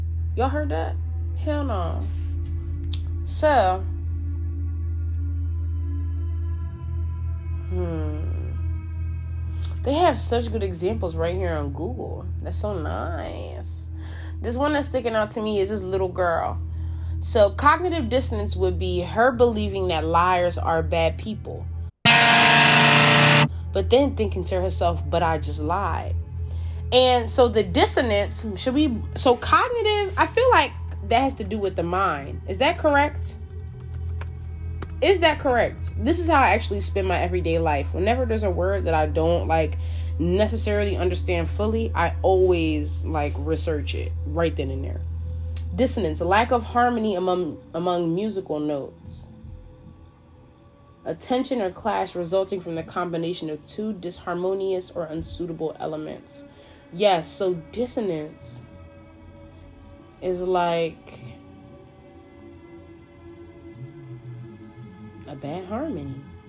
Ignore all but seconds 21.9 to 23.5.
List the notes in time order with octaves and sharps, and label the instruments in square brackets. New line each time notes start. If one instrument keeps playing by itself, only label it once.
[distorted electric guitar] D3 A#3